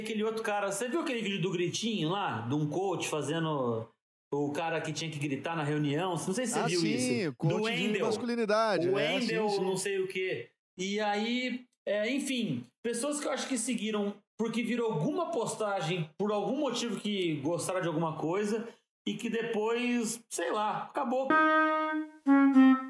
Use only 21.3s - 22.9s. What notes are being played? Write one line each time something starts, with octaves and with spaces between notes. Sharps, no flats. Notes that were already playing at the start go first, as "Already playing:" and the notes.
Already playing: D#4
C#4
C4